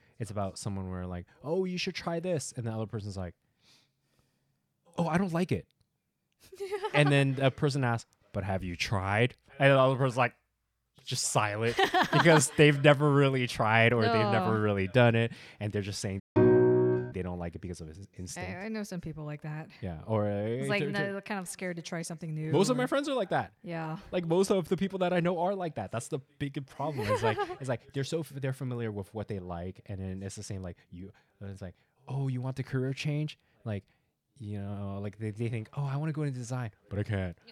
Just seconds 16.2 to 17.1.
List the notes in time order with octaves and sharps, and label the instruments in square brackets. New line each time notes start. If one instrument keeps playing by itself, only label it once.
[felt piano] B2 F#3 D#4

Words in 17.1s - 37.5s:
they don't like it because of his I, instinct. I know some people like that yeah, or uh, it's like they're- they're- they're kind of scared to try something new most of my friends are like that. yeah Like most of the people that I know are like that. That's the big problem. It's like it's like they're so f- they're familiar with what they like, and then it's the same like you. and It's like oh, you want the career change, like. You know, like they, they think, oh, I want to go into design, but I can't.